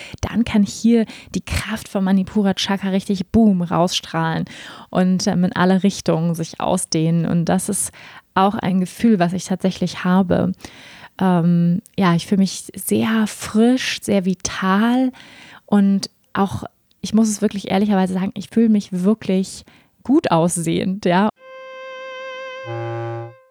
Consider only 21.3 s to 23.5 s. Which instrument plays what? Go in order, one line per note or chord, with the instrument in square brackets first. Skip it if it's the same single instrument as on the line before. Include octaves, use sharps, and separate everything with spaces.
[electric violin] C5
[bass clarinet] A#2